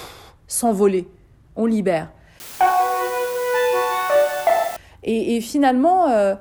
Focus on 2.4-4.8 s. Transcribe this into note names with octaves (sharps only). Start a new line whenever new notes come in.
F#4 F#5
B4
B4
B4
B4
A5
F#4
F#5
D5 A5
A5
E5 A5